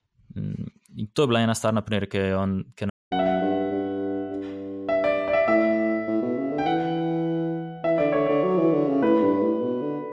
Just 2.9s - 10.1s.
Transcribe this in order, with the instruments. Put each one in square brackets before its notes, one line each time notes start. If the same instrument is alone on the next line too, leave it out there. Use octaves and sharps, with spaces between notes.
[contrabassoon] F#2 [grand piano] F#5
[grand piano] E5
F#5
[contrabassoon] G2
G2
G2
[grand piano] E5
D5
D5
E5
[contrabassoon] A2 [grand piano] E5
[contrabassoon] A2
B2
C#3
D3
[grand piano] G5
[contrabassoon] E3 [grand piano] F#5
[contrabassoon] E3 [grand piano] E5
[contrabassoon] D3 [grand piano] D5
[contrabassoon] D3 [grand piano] C#5
[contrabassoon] D3 [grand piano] D5
[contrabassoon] F#3
E3
D3
C#3
[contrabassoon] A2 [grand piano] B4
[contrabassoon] G2
A2
B2
D3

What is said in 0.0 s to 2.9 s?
Mm, in to je bila ena stvar, naprimer, ki, on, ki